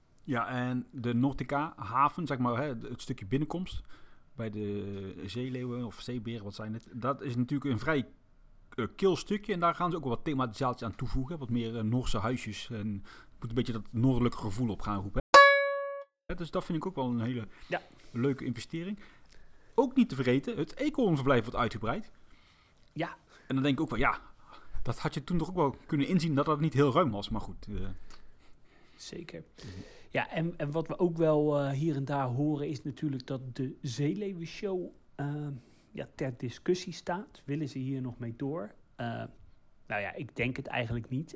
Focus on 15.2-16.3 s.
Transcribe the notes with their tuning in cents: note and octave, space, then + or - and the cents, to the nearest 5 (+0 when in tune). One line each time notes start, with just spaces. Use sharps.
C#5 +20